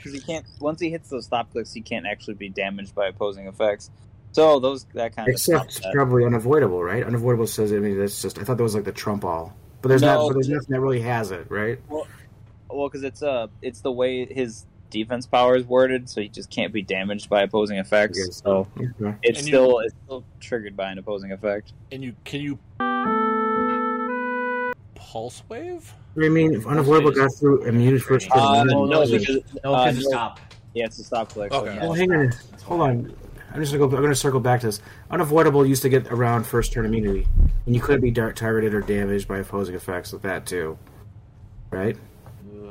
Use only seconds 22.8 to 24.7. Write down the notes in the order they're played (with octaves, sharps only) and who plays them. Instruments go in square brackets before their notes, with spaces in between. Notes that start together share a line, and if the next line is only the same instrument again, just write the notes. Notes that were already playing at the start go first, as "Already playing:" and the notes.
Already playing: [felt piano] B3 [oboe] G4
[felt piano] A3 [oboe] A4
[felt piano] B3
[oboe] A4
B4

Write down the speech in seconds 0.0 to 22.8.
because he can't. Once he hits those stop clicks, he can't actually be damaged by opposing effects. So those that kind of Except probably unavoidable, right? Unavoidable says I mean that's just I thought that was like the trump all, but there's No. not. But there's nothing that really has it, right? Well, because it's uh, it's the way his defense power is worded, so he just can't be damaged by opposing effects. Okay, So Okay. it's And you- still it's still triggered by an opposing effect. And you can you